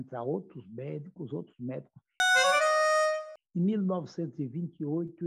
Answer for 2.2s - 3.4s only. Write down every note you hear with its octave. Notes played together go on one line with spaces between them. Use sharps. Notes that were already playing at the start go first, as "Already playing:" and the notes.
Already playing: F#5
C5
C#5
D5
D#5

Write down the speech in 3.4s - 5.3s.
Em 1928,